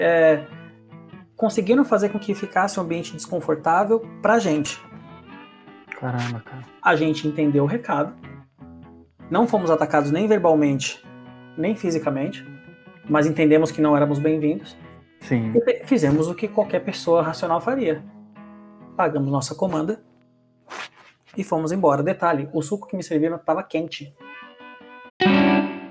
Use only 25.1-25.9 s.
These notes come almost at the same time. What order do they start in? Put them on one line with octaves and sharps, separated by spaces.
F#4 G3 C#4 D4 E4